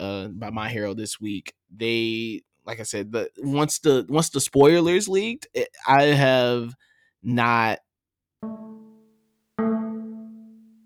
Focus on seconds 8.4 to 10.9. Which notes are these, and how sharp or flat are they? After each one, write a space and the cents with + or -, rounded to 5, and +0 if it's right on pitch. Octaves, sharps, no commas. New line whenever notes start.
A3 -5
A3 +15